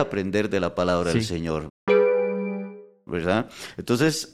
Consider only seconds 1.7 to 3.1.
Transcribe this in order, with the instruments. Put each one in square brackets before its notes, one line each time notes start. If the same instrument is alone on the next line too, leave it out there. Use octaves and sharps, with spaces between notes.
[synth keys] G3 G#4 B4 D7